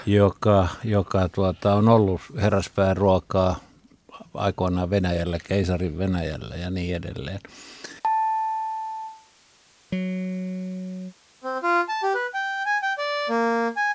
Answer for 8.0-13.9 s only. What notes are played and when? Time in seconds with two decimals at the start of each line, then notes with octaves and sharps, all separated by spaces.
8.05 A5
9.92 F#3
11.44 C4
11.63 F4
11.88 A5
12.03 G4
12.14 B4
12.34 G5
12.66 G#5
12.82 G5
12.98 D5
13.29 A#3
13.76 G#5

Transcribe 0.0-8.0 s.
Joka, joka tuota, on ollut herraspään ruokaa aikoinaan Venäjällä, keisarin Venäjällä ja niin edelleen.